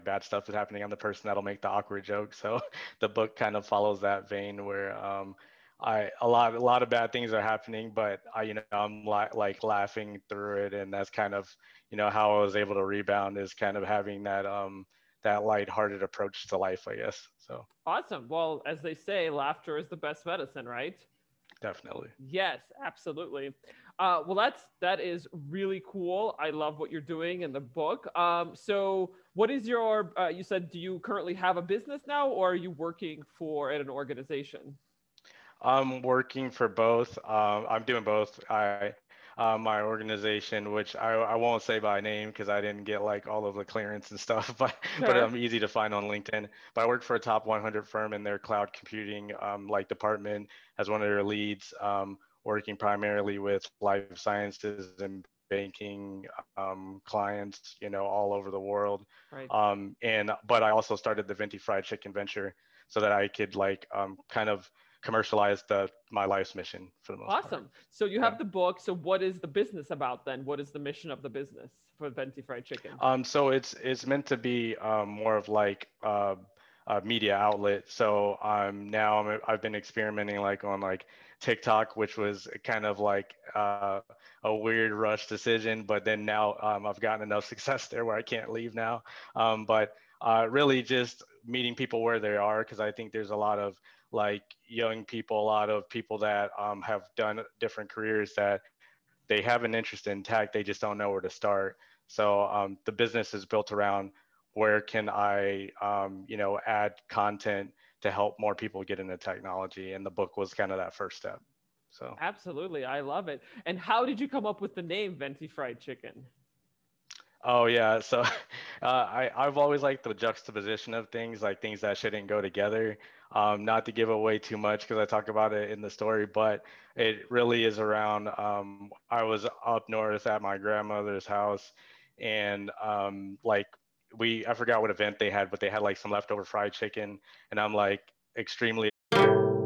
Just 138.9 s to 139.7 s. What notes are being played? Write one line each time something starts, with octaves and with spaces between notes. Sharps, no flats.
A2 C3 G3 A#3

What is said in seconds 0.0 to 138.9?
bad stuff is happening, I'm the person that'll make the awkward joke. So the book kind of follows that vein where um I a lot a lot of bad things are happening, but I you know I'm li- like laughing through it, and that's kind of you know how I was able to rebound is kind of having that um that lighthearted approach to life, I guess. So awesome. Well, as they say, laughter is the best medicine, right? Definitely. Yes, absolutely. Uh, well, that's that is really cool. I love what you're doing in the book. Um, so, what is your? Uh, you said, do you currently have a business now, or are you working for at an organization? I'm working for both. Um, I'm doing both. I uh, my organization, which I, I won't say by name because I didn't get like all of the clearance and stuff, but sure. but I'm easy to find on LinkedIn. But I work for a top 100 firm in their cloud computing um, like department as one of their leads, um, working primarily with life sciences and banking um, clients, you know, all over the world. Right. Um, and but I also started the Venti Fried Chicken venture so that I could like um, kind of commercialize the my life's mission for the most awesome part. so you have yeah. the book so what is the business about then what is the mission of the business for venti fried chicken um so it's it's meant to be um, more of like uh, uh, media outlet. So um, now I'm, I've been experimenting like on like TikTok, which was kind of like uh, a weird rush decision, but then now um, I've gotten enough success there where I can't leave now. Um, but uh, really just meeting people where they are because I think there's a lot of like young people, a lot of people that um, have done different careers that they have an interest in tech, they just don't know where to start. So um, the business is built around where can I, um, you know, add content to help more people get into technology, and the book was kind of that first step. So absolutely, I love it. And how did you come up with the name Venti Fried Chicken? Oh yeah, so uh, I I've always liked the juxtaposition of things, like things that shouldn't go together. Um, not to give away too much because I talk about it in the story, but it really is around. Um, I was up north at my grandmother's house, and um, like we I forgot what event they had, but they had like some leftover fried chicken, and I'm like extremely